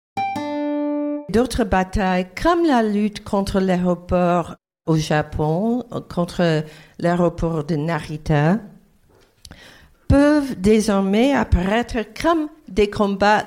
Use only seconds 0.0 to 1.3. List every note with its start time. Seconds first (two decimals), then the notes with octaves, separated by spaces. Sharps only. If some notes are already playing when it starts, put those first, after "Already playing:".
0.17 G5
0.36 D4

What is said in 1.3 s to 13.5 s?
d'autres batailles, comme la lutte contre l'aéroport au Japon, contre l'aéroport de Narita, peuvent désormais apparaître comme des combats